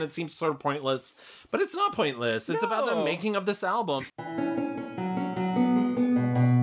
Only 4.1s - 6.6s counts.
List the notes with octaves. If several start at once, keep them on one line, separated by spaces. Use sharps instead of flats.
E3
C#4
C#4
C#4
F#3
C#4
F#3
B3
G#3
B3
B2
B2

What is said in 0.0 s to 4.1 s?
It seems sort of pointless, but it's not pointless. It's about the making of this album.